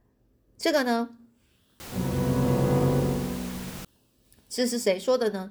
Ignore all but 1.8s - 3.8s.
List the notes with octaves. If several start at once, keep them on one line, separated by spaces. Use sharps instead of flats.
F#1 C2 F2 C3 F#3 B3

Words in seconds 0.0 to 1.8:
这个呢，